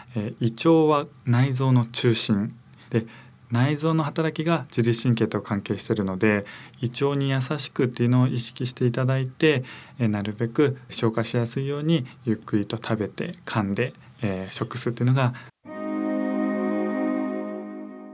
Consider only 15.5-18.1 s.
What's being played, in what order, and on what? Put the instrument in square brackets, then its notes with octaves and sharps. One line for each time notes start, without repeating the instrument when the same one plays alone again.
[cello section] G#3 C4 D#4 F#4